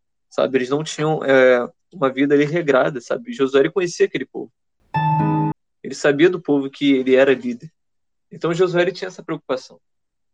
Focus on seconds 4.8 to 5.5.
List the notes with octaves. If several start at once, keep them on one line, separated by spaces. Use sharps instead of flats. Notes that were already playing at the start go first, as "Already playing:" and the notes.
D#3 A5
G#3 B3 D#4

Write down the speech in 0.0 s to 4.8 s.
sabe? Eles não tinham é, uma vida ali regrada, sabe? Josué ele conhecia aquele povo,